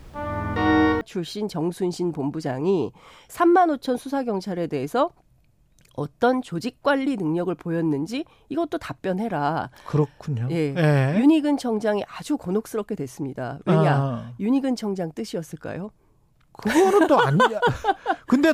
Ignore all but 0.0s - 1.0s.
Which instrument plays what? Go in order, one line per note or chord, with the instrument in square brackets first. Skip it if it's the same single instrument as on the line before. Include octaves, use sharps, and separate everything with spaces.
[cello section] E2 G#2 [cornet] D4
[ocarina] D#4 [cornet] F#4 [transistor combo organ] A#4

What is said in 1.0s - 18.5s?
출신 정순신 본부장이 3만 5천 수사 경찰에 대해서 어떤 조직 관리 능력을 보였는지 이것도 답변해라. 그렇군요. 예. 예. 윤희근 청장이 아주 곤혹스럽게 됐습니다. 왜냐? 아. 윤희근 청장 뜻이었을까요? 그거는 또 아니야. 근데